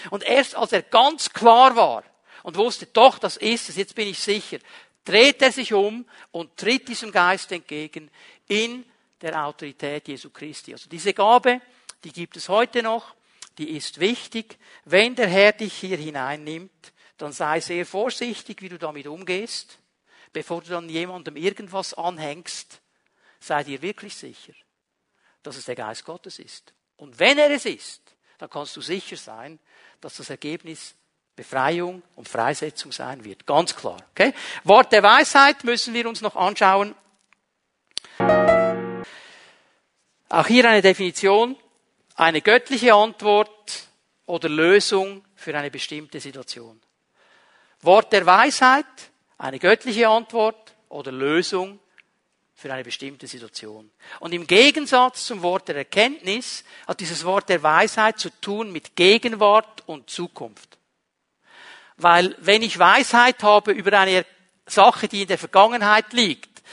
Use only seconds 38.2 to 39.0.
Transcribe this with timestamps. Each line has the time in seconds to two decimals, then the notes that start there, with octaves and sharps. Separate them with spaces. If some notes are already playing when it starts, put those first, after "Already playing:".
Already playing: A#2 F#3 A#3 C#4
38.29 D#5
38.48 E5